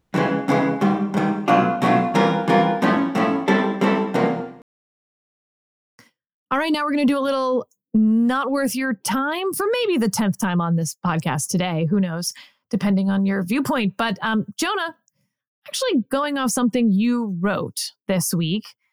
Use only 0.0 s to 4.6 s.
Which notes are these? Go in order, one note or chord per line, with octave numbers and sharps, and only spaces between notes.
F2 C#3 E3 G#3
F2 C#3 E3 G#3
G#2 D#3 G3
G#2 D#3 G3
B2 F#3 A3 D4 F4
B2 F#3 A3 D4 F4
E3 G3 C4 F4 A#4
E3 G3 C4 F4 A#4
A2 F3 A3 C#4 E4
A2 F3 A3 C#4 E4
G3 C4 E4 A4
G3 C4 E4 A4
E2 C3 F3 A#3